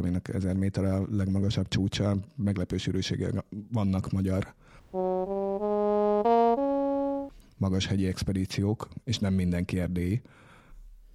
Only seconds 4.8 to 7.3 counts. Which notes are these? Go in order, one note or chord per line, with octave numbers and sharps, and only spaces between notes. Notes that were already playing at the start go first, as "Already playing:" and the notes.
F#3
G3
G#3
A#3
C#4